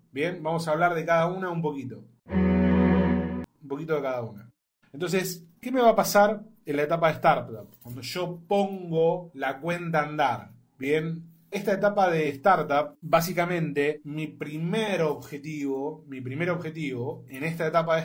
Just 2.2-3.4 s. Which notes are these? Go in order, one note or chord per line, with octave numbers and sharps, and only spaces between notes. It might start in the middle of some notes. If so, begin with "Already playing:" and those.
E2 F#3 B3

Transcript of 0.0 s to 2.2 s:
Bien, vamos a hablar de cada una un poquito